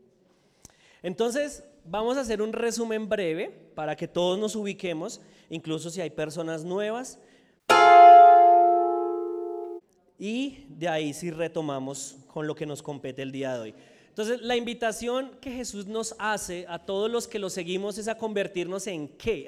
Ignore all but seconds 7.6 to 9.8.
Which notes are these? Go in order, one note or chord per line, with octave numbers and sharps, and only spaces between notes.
F4 G#4 A4 F5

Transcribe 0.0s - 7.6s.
Entonces, vamos a hacer un resumen breve para que todos nos ubiquemos, incluso si hay personas nuevas